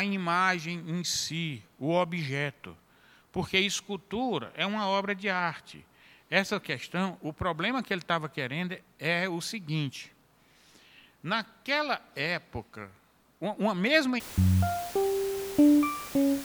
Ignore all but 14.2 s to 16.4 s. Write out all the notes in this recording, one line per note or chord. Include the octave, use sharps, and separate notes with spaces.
F#2
F5
G4
D4
D6
C#4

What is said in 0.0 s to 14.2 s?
imagem em si, o objeto, porque escultura é uma obra de arte. Essa questão, o problema que ele estava querendo é o seguinte: naquela época, uma mesma